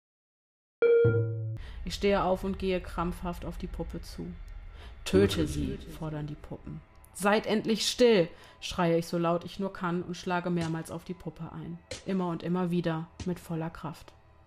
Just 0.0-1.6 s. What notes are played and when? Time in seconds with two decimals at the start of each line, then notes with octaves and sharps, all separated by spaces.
0.82 A#4
1.05 A2